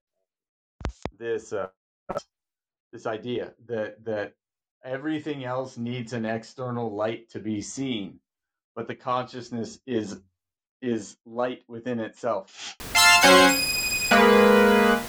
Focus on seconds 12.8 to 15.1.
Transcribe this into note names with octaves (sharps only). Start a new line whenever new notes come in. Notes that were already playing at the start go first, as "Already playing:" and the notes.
F5 A5 C6 E6 F6
F#3 C#4 C5 F#5 G#6 C7
D#7
G#3 A#3 B4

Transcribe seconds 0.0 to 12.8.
this uh, this idea that that everything else needs an external light to be seen, but the consciousness is is light within itself.